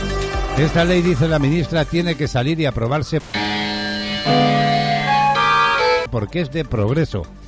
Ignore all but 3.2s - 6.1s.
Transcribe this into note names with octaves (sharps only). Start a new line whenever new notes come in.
G#2 D5 F#5
D3 G#3 B3 F5
C#5 G#5
G4 A#4 C#5 D6 D#6
E4 A4 B4